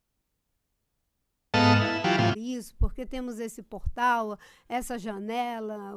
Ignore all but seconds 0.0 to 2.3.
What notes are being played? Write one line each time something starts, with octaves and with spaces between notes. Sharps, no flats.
G#2 B3 A4 D#5 F5 A5
E4
E3 F#3 F4 G4
A2 C3 F4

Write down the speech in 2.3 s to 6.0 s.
isso, porque temos esse portal, essa janela,